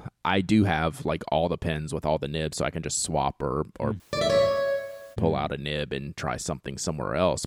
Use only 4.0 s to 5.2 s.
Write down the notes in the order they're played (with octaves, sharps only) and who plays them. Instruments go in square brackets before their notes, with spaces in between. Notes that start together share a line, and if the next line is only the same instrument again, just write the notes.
[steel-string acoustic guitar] D5
E5
C#5